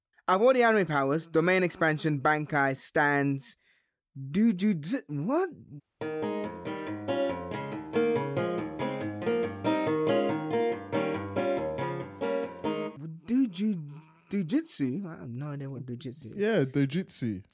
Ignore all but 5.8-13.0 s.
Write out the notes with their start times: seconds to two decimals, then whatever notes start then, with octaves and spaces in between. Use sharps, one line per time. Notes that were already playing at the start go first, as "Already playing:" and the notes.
6.01 D#3
6.22 G#3 D#4
6.44 F2
6.65 D#3 G3
6.87 G#2
7.08 G3 C#4 F4
7.29 F2
7.51 C#3 G#3
7.72 D#2
7.93 D#3 A#3
8.16 C#3
8.37 F3 G#3
8.58 D#2
8.79 C#3 G#3 C4
9.01 G#2
9.22 F3 A#3
9.43 G2
9.64 G3 C4 D#4
9.87 D#3
10.07 G#3 C#4 F4
10.29 D#3
10.50 A#3 F4
10.72 G2
10.92 D#3 G3 A#3 C#4
11.14 G2
11.36 G3 C#4 F4
11.57 D#2
11.78 C#3 F3
12.00 G2
12.21 G3 A#3 C#4
12.43 F2
12.64 D#3 G#3 D#4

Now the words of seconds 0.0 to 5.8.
Out of all the anime powers, domain expansion, Bankai, stands, Dujutsu, what?